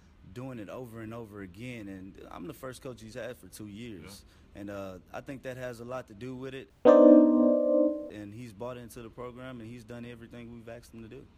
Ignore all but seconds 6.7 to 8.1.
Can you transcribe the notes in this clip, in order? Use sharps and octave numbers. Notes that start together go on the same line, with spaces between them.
B3 D4 D#4 C5 D5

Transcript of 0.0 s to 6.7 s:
doing it over and over again. And I'm the first coach he's had for two years. Yeah. And uh, I think that has a lot to do with it.